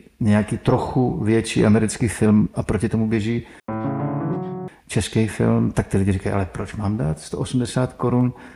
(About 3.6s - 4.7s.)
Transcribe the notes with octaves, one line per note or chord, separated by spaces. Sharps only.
A2
C#3
D3
E3
F#3